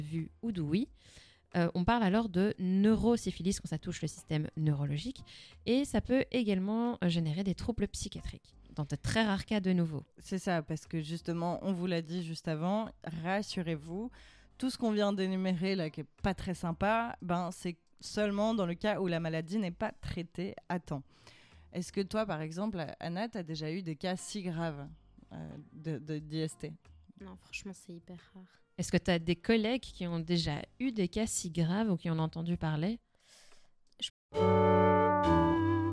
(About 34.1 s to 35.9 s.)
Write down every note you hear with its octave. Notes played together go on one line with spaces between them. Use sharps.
G2 F#3 D4 A4
E2 E4
G2